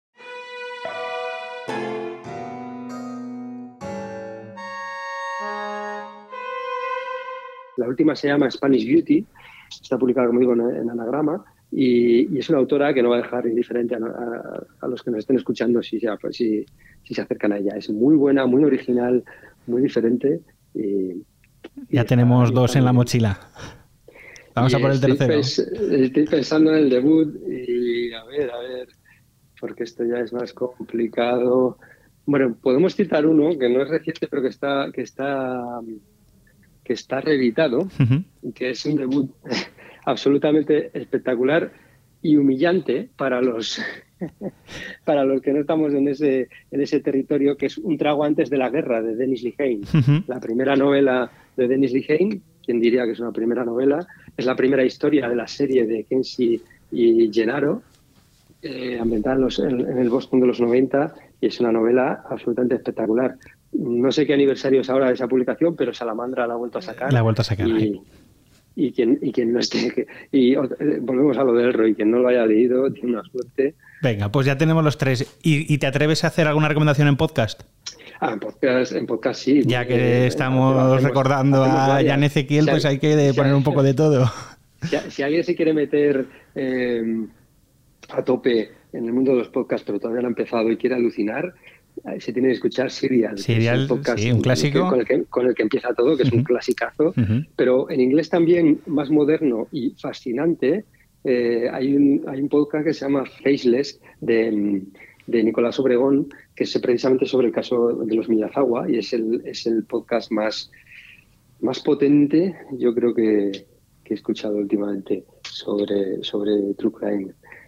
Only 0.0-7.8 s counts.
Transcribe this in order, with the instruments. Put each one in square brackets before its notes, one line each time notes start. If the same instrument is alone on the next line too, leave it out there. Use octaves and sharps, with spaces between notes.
[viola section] B4
[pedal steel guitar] E5 F#5 D6
[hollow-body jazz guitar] C2 A4 G#5 [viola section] A3 F4
[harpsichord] G2 [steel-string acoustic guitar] B2 A#3 B3
[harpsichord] C5 D#5 F5
[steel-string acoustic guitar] A2 G3 [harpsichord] E3 C#4
[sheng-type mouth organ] C#5 A#5
[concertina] G#3
[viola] B4 C5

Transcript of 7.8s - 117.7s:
La última se llama Spanish Beauty, está publicada, como digo, en, en anagrama. Y, y, es una autora que no va a dejar indiferente a, a, a los que nos estén escuchando si, pues, si, si se acercan a ella. Es muy buena, muy original, muy diferente. Y, ya y tenemos dos en la mochila. Vamos a por el tercero. Estoy pensando en el debut y a ver, a ver, porque esto ya es más complicado. Bueno, podemos citar uno que no es reciente, pero que está, que está, que está reeditado, uh -huh. que es un debut absolutamente espectacular y humillante para los para los que no estamos en ese, en ese territorio, que es Un trago antes de la guerra, de Dennis Lehane. Uh -huh. La primera novela de Dennis Lehane, quien diría que es una primera novela, es la primera historia de la serie de Kenshi y Gennaro, eh, ambientada en, los, en, en, el Boston de los 90, y es una novela absolutamente espectacular. No sé qué aniversario es ahora de esa publicación, pero Salamandra la ha vuelto a sacar. La ha vuelto a sacar. Y, y quien, y quien no esté, y eh, volvemos a lo del Roy, quien no lo haya leído tiene una suerte. Venga, pues ya tenemos los tres. ¿Y, y te atreves a hacer alguna recomendación en podcast? Ah, en podcast, en podcast sí. Ya que eh, estamos hacemos, recordando hacemos a Jan Ezequiel, si pues hay que si poner un poco de todo. Si, si alguien se quiere meter eh, a tope en el mundo de los podcasts, pero todavía no ha empezado y quiere alucinar, se tiene que escuchar Serial. Serial, un podcast sí, un clásico. Con el, que, con el que empieza todo, que es uh -huh. un clasicazo, uh -huh. pero en inglés también más moderno y fascinante. Eh, hay, un, hay un podcast que se llama Faceless de, de Nicolás Obregón, que es precisamente sobre el caso de los Miyazawa y es el, es el podcast más, más potente, yo creo que, que he escuchado últimamente sobre, sobre True Crime.